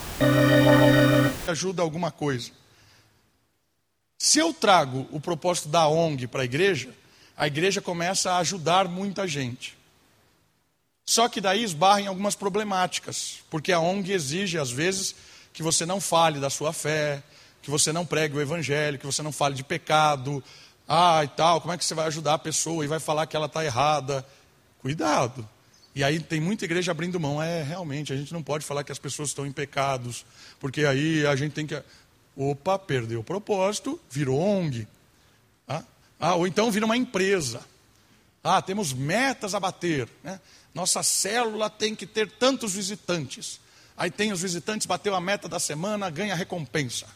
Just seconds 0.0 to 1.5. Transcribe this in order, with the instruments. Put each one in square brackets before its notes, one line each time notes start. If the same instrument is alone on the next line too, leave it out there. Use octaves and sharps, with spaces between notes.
[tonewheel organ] C3 C4 D4 D5 D#5 A#6